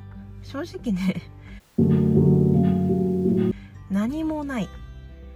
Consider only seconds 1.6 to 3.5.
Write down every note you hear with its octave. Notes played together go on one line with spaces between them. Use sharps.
F#2 D3 F#3 A3
F#2 D3 F#3 A3
F#2 C#3 F#3
F#2 C#3 F#3
A2 F#3